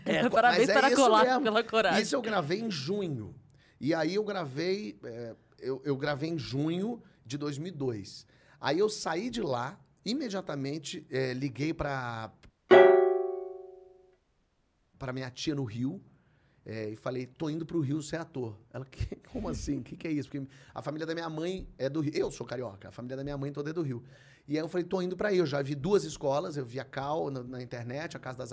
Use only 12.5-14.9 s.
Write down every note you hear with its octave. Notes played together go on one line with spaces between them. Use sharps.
F#4 G4 C#5 E5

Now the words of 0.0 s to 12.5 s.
É, Parabéns é para colar mesmo. pela coragem. Isso eu gravei em junho. E aí eu gravei, é, eu, eu gravei em junho de 2002. Aí eu saí de lá, imediatamente é, liguei pra